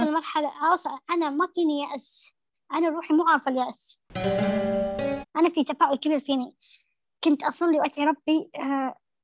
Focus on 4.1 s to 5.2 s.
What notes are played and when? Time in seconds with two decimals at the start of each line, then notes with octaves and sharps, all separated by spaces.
4.15 F#3
4.24 G3
4.38 G#3
4.43 G3
4.99 C#4